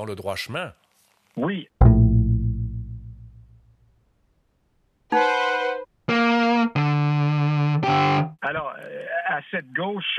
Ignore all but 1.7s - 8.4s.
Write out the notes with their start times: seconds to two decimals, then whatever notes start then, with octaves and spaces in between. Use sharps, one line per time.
1.81 A#1 A2
5.12 D#4 B4 C5 F#5
6.09 A#3
6.76 D3
7.84 D3 G4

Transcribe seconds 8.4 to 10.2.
alors euh, à cette gauche